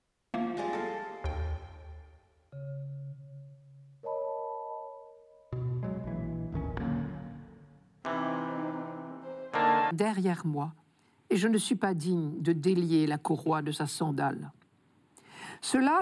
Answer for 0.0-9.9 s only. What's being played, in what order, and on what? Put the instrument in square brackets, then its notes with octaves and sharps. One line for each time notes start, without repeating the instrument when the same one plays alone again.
[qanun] F3 [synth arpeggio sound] A3 A#3
[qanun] G3 G#3 D5
A4 F5
[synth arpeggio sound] D#2 G5
[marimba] C#3
[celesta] A#4 C#5 D#5 A5 B5
[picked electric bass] B2
B2 F#3 G#3
A#1 E3
D1 G1 D#3 C#4
A#2 D3 F#3 A#3
[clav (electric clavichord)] C3 E3 [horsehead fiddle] C4 D#4
[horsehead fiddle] C5
[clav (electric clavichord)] D3 D#3 A#3 [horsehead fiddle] G#5 [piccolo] A5